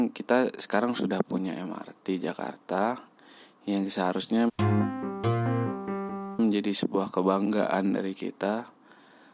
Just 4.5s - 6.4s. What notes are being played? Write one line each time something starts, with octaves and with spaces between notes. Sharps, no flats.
G#2 F4
C4
G3
A#2 F4
C4
G3
G3
G3